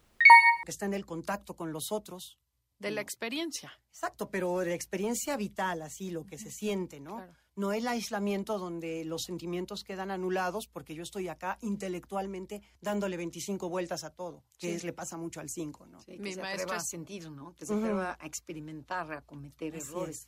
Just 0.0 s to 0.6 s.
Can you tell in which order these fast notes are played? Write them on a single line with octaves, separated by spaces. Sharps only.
A#6 C#7 A#5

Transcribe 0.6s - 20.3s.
que está en el contacto con los otros. De la experiencia. Exacto, pero de experiencia vital, así, lo que se siente, ¿no? Claro. No el aislamiento donde los sentimientos quedan anulados porque yo estoy acá intelectualmente dándole 25 vueltas a todo, que es, le pasa mucho al 5, ¿no? Sí, que Mi se maestra atreva a sentir, ¿no? Que se atreva a experimentar, a cometer Así errores, es.